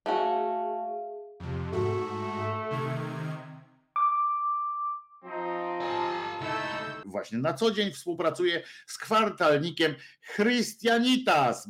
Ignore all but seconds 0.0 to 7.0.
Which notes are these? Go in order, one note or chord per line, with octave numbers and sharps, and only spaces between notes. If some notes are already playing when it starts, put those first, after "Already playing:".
A3 C#4 F#4 G#4 E5 F5
F2 C3
G#2 A3 F#4
C3 D#3 G#6
D6
F3 C4 D#4 A#5
F4 A4 G#5 A5
C#2 A3 D#4 E4 A4 E6 G6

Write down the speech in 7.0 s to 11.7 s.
właśnie na co dzień współpracuje z kwartalnikiem Christianitas,